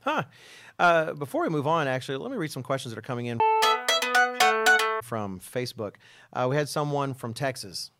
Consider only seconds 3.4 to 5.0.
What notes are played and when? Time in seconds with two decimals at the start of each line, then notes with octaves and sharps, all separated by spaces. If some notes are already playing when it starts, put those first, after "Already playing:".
Already playing: A4
3.62 B3 E5
3.89 E5
4.02 B3
4.15 F#5
4.40 A3 F#5
4.66 F#5
4.79 A3